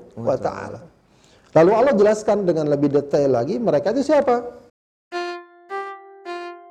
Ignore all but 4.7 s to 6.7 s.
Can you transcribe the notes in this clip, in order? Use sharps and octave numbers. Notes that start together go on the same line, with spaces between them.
F4
G4
F4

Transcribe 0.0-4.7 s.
wa taala. Lalu Allah jelaskan dengan lebih detail lagi mereka itu siapa?